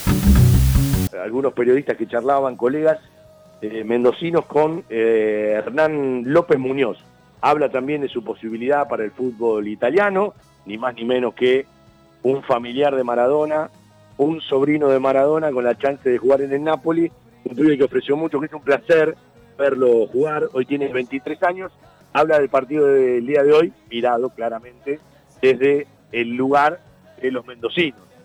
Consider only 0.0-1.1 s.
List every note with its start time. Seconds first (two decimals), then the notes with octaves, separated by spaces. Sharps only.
0.07 D3 F#3
0.23 C#2 G3
0.35 F#2 B2
0.54 C2
0.75 C#3
0.93 F#2